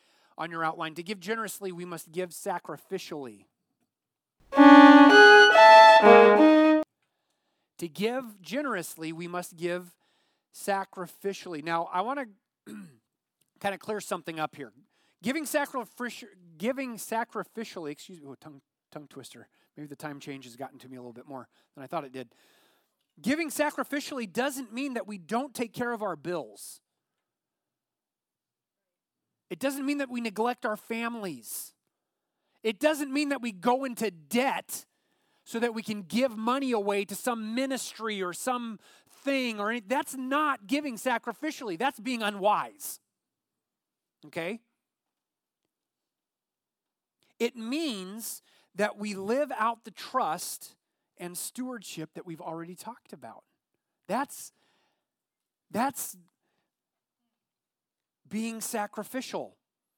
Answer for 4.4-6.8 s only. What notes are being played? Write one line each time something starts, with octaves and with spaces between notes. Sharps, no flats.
C#4 D4
G#4 F#6
E5 A5
G#3 A#3
D#4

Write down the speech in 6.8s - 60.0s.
To give generously, we must give sacrificially. Now, I want to kind of clear something up here. Giving, giving sacrificially, excuse me, oh, tongue tongue twister. Maybe the time change has gotten to me a little bit more than I thought it did. Giving sacrificially doesn't mean that we don't take care of our bills. It doesn't mean that we neglect our families. It doesn't mean that we go into debt so that we can give money away to some ministry or some thing or any, that's not giving sacrificially. That's being unwise. Okay? It means that we live out the trust and stewardship that we've already talked about. That's that's being sacrificial.